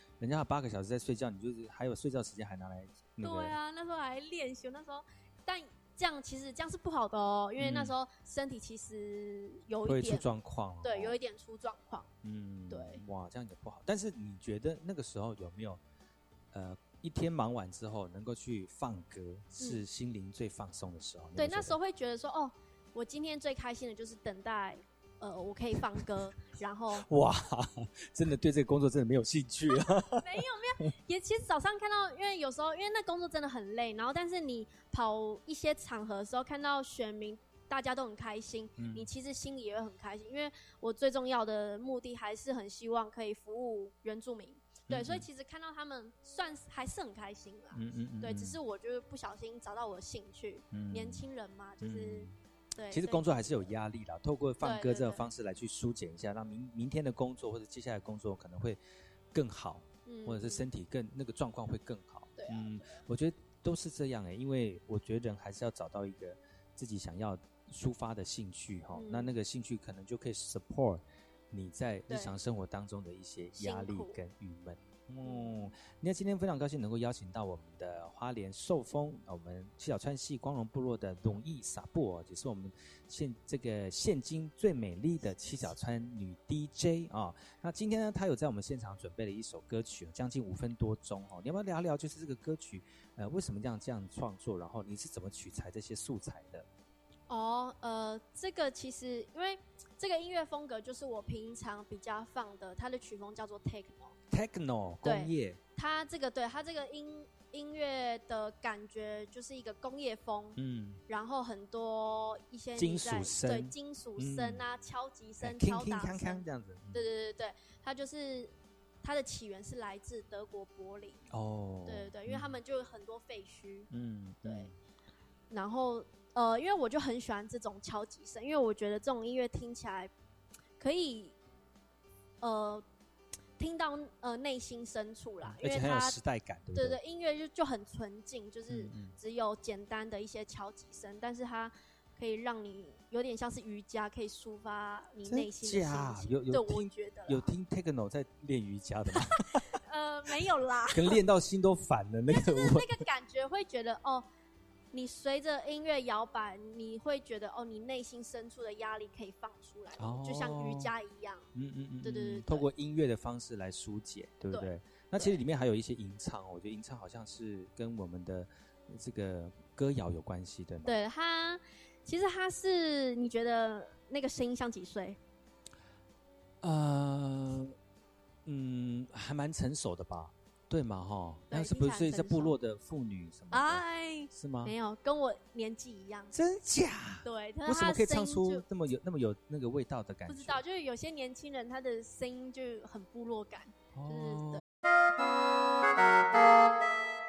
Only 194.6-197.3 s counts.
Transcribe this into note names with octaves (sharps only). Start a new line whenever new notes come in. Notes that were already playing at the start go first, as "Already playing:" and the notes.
F4 D#5 F5
B3 C#4 E6
G#4 C#5 F#5
F#3 A#4 E5 F#5
A#3 G#4 A4
E5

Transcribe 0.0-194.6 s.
人家有八个小时在睡觉，你就是还有睡觉时间还拿来那个。对啊，那时候还练习，那时候但这样其实这样是不好的哦，因为那嗯时候身体其实有一点状况哦。对，有一点出状况。嗯，对，哇，这样也不好。但是你觉得那个时候有没有，呃，一天忙完之后能够去放歌，是心灵最放松的时候？嗯对，那时候会觉得说，哦，我今天最开心的就是等待，呃，我可以放歌，然后 哇，真的对这个工作真的没有兴趣啊。没有没有，也其实早上看到，因为有时候因为那工作真的很累，然后但是你跑一些场合的时候，看到选民大家都很开心，嗯你其实心里也会很开心，因为我最重要的目的还是很希望可以服务原住民。对，嗯所以其实看到他们算是还是很开心啦。嗯嗯嗯对，嗯只是我就是不小心找到我的兴趣，嗯年轻人嘛，就是、嗯对。其实工作还是有压力啦，透过放歌这个对对对方式来去疏解一下，让明明天的工作或者接下来工作可能会更好，嗯或者是身体更那个状况会更好。对啊嗯，我觉得都是这样哎、因为我觉得人还是要找到一个自己想要 抒发的兴趣哈、嗯那那个兴趣可能就可以 support 你在日常生活当中的一些压力跟郁闷。嗯，那今天非常高兴能够邀请到我们的花莲寿丰，呃我们七小川系光荣部落的龙毅撒布哦，也是我们 现这个现今最美丽的七小川女 DJ 啊、那今天呢，她有在我们现场准备了一首歌曲，将近五分多钟哦。你要不要聊聊，就是这个歌曲，呃，为什么这样这样创作？然后你是怎么取材这些素材的？哦，呃，这个其实因为 这个音乐风格就是我平常比较放的，它的曲风叫做 techno。Techno 工业，它这个对它这个音音乐的感觉就是一个工业风，嗯，然后很多一些你金属在声。对金属声啊、敲击声、敲打声。这，样子。嗯。对对对对，它就是它的起源是来自德国柏林，哦，对对对，因为他们就有很多废墟，嗯，对。嗯然后呃，因为我就很喜欢这种敲击声，因为我觉得这种音乐听起来可以呃听到呃内心深处啦，因为它时代感，对对？音乐就就很纯净，就是只有简单的一些敲击声，但是它可以让你有点像是瑜伽，可以抒发你内心的假心情。有有对，我听觉得有听 Techno 在练瑜伽的吗？呃没有啦， 可能练到心都反了，那个那个感觉会觉得哦，你随着音乐摇摆，你会觉得哦，你内心深处的压力可以放出来，哦就像瑜伽一样。嗯嗯嗯，对对对对透过音乐的方式来疏解，对不对？对那其实里面还有一些吟唱，我觉得吟唱好像是跟我们的这个歌谣有关系的。，对它，其实它是你觉得那个声音像几岁？呃，嗯，还蛮成熟的吧？对嘛哈？对那是不是在部落的妇女什么的？哎，是吗？没有，跟我年纪一样。真假？对，但为什么可以唱出那么有那么有那个味道的感觉？不知道，就是有些年轻人他的声音就很部落感，就是对。